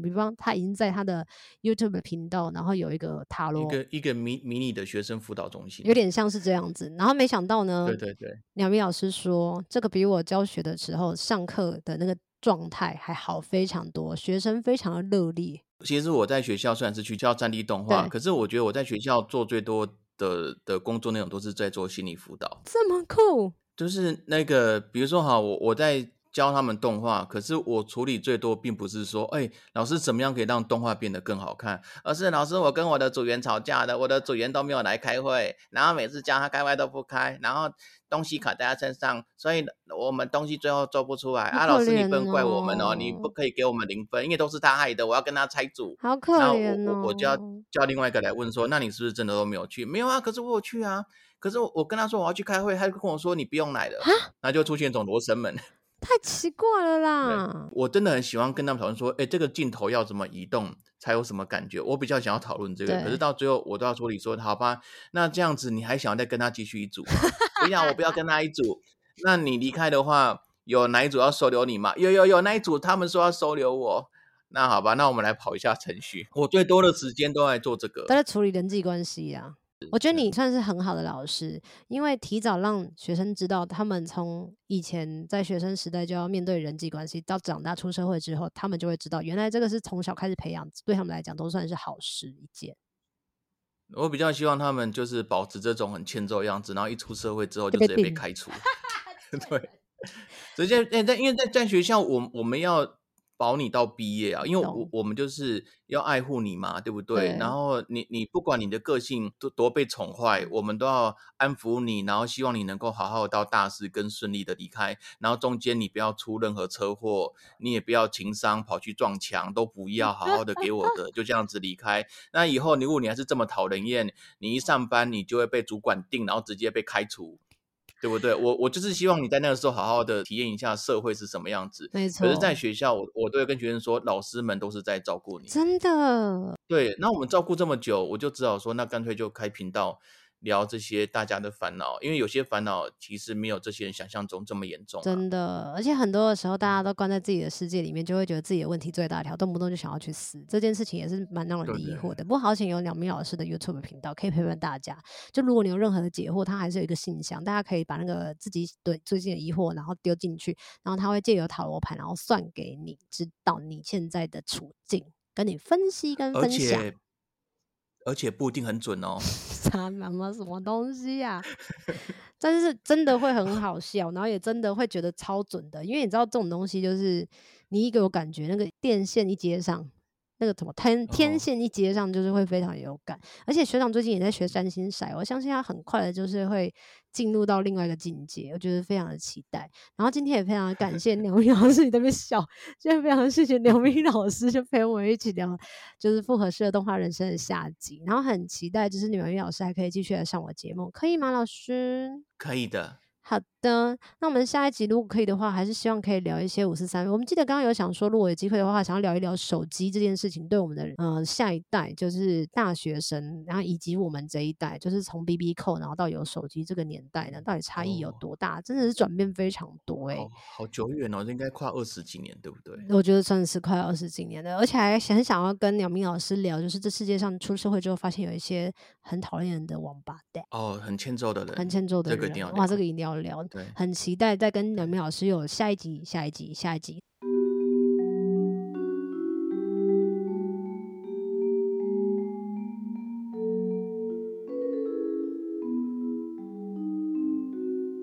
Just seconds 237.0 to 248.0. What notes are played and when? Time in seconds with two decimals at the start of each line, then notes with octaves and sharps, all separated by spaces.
237.22 B3 G4
237.34 F#4
237.46 G4
237.60 B3
237.99 F#3
238.36 D4
238.74 C#4 F#4
239.12 E4
239.51 G3 G4
239.77 G4
239.89 G3
240.02 F#4
240.27 A3
240.66 A3
241.04 A#3 G4
241.42 A#3
241.80 G#3
242.18 G#3
242.57 A#3
242.95 A#3
243.33 F#3 A4
243.71 A#3
244.10 F4
244.48 C#4 B4
244.62 A#4
244.73 A4
244.85 E4 G#4
245.24 E4
245.62 B3
246.01 E4
246.38 G3
246.76 D#4
247.15 C4
247.53 F#4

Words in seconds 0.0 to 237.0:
比方，他已经在他的 YouTube 频道，然后有一个塔罗，一个一个迷迷你的学生辅导中心，有点像是这样子。然后没想到呢，对对对，鸟咪老师说，这个比我教学的时候上课的那个状态还好非常多，学生非常的热烈。其实我在学校虽然是去教战地动画，可是我觉得我在学校做最多的的工作内容都是在做心理辅导，这么酷。就是那个，比如说哈，我我在。教他们动画，可是我处理最多，并不是说，哎，老师怎么样可以让动画变得更好看，而是老师，我跟我的组员吵架的，我的组员都没有来开会，然后每次叫他开会都不开，然后东西卡在他身上，所以我们东西最后做不出来。哦、啊，老师，你不能怪我们哦，你不可以给我们零分，因为都是他害的，我要跟他拆组。好可怜我我我就要叫另外一个来问说，那你是不是真的都没有去？没有啊，可是我有去啊，可是我我跟他说我要去开会，他就跟我说你不用来了，那就出现一种罗生门。太奇怪了啦！我真的很喜欢跟他们讨论说，哎、欸，这个镜头要怎么移动才有什么感觉？我比较想要讨论这个，可是到最后我都要说，你说好吧，那这样子你还想要再跟他继续一组吗？不要，我不要跟他一组。那你离开的话，有哪一组要收留你吗？有有有，那一组他们说要收留我。那好吧，那我们来跑一下程序。我最多的时间都在做这个，都在处理人际关系呀。我觉得你算是很好的老师，因为提早让学生知道，他们从以前在学生时代就要面对人际关系，到长大出社会之后，他们就会知道，原来这个是从小开始培养，对他们来讲都算是好事一件。我比较希望他们就是保持这种很欠揍的样子，然后一出社会之后就直接被开除。对，直接诶，在因为在在学校，我我们要。保你到毕业啊，因为我我们就是要爱护你嘛，对不对？对，然后你你不管你的个性多多被宠坏，我们都要安抚你，然后希望你能够好好到大四更顺利的离开，然后中间你不要出任何车祸，你也不要情伤跑去撞墙，都不要好好的给我的，就这样子离开。那以后如果你还是这么讨人厌，你一上班你就会被主管定，然后直接被开除。对不对？我我就是希望你在那个时候好好的体验一下社会是什么样子。没错。可是，在学校，我我都会跟学生说，老师们都是在照顾你。真的。对，那我们照顾这么久，我就只好说，那干脆就开频道。聊这些大家的烦恼，因为有些烦恼其实没有这些人想象中这么严重。真的，而且很多的时候大家都关在自己的世界里面，就会觉得自己的问题最大条，动不动就想要去死。这件事情也是蛮让人疑惑的。不过好险有两名老师的 YouTube 频道可以陪伴大家。就如果你有任何的解惑，他还是有一个信箱，大家可以把那个自己对最近的疑惑，然后丢进去，然后他会借由塔罗牌，然后算给你，知道你现在的处境，跟你分析跟分享。而且，而且不一定很准哦。他妈妈什么东西呀、啊？但是真的会很好笑，然后也真的会觉得超准的，因为你知道这种东西就是你一个有感觉，那个电线一接上。那个什么天天线一接上，就是会非常有感。Oh. 而且学长最近也在学占星骰，我相信他很快的就是会进入到另外一个境界，我觉得非常的期待。然后今天也非常的感谢 牛咪老师，你在那边笑，现在非常谢谢牛咪老师，就陪我们一起聊，就是复合式的动画人生的下集。然后很期待，就是鸟咪老师还可以继续来上我节目，可以吗？老师？可以的。好的，那我们下一集如果可以的话，还是希望可以聊一些五四三。我们记得刚刚有想说，如果有机会的话，想要聊一聊手机这件事情对我们的呃下一代，就是大学生，然后以及我们这一代，就是从 BB Call 然后到有手机这个年代呢，到底差异有多大？哦、真的是转变非常多哎、欸，好久远哦，应该快二十几年，对不对？我觉得算是快二十几年的，而且还很想要跟鸟明老师聊，就是这世界上出社会之后，发现有一些很讨厌人的王八蛋哦，很欠揍的人，很欠揍的人，这个一定要哇，这个一定要。聊很期待再跟鸟咪老师有下一集、下一集、下一集。